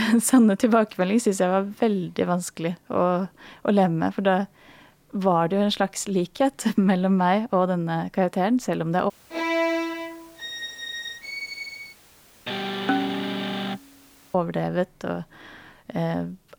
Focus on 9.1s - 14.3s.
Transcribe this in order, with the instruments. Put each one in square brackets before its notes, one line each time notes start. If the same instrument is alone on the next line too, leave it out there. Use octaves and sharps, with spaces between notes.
[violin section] E4
A#6
C#7
[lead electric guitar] B2 G3
[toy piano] C#4